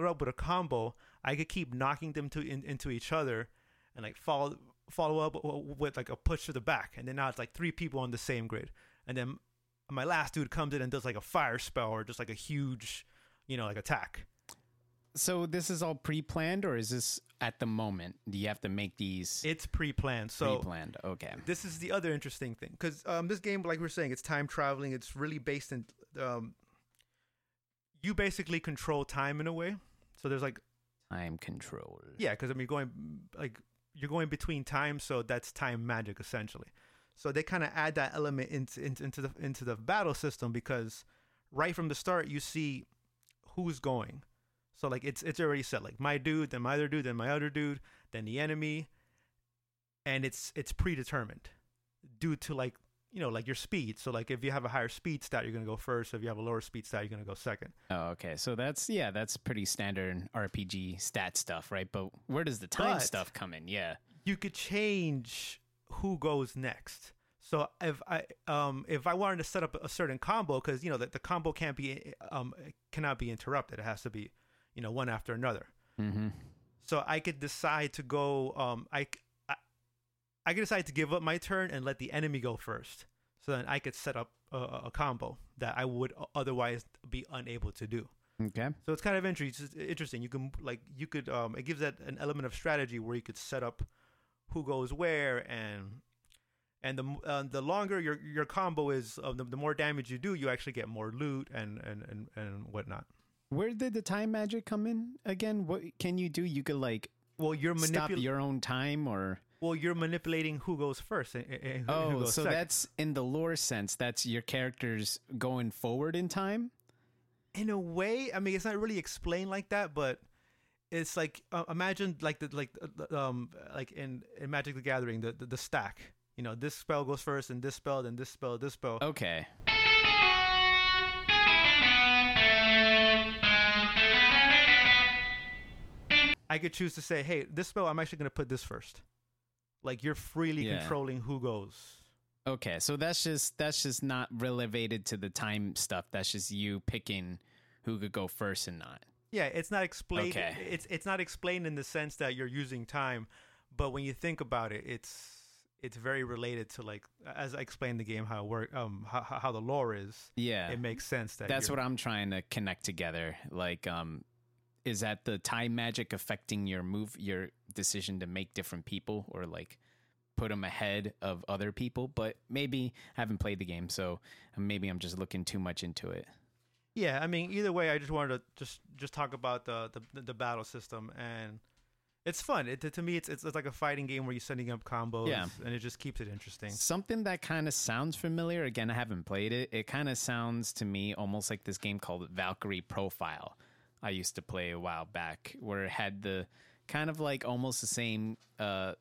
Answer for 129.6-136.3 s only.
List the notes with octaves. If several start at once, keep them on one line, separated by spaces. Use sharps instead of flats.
A4
A4
G#4
F#4
G#4
E4
D4
B3
A3
G#3
A3
B3
C#4
D4
B3
B3
D4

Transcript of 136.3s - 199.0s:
I could choose to say, hey, this spell, I'm actually going to put this first. Like you're freely Yeah. controlling who goes. Okay. So that's just that's just not related to the time stuff. That's just you picking who could go first and not. Yeah, it's not explained. Okay. It's it's not explained in the sense that you're using time, but when you think about it, it's it's very related to like as I explained the game how it work um how how the lore is. Yeah. It makes sense that That's what I'm trying to connect together. Like, um, is that the time magic affecting your move, your decision to make different people, or like put them ahead of other people? But maybe I haven't played the game, so maybe I'm just looking too much into it. Yeah, I mean, either way, I just wanted to just just talk about the the, the battle system, and it's fun. It, to me, it's, it's it's like a fighting game where you're setting up combos, Yeah. and it just keeps it interesting. Something that kind of sounds familiar. Again, I haven't played it. It kind of sounds to me almost like this game called Valkyrie Profile. I used to play a while back, where it had the kind of like almost the same uh,